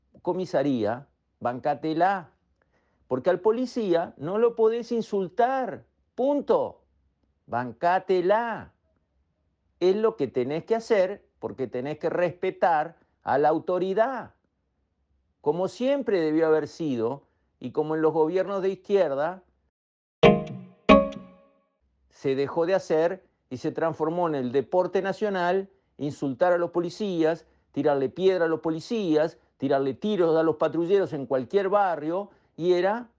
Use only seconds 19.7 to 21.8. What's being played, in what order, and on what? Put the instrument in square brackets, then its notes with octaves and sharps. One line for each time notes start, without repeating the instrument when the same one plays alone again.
[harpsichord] D#3 G#3 F4
G#3 C#4 G#4 C#5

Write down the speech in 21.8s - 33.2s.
se dejó de hacer y se transformó en el deporte nacional, insultar a los policías, tirarle piedra a los policías, tirarle tiros a los patrulleros en cualquier barrio, y era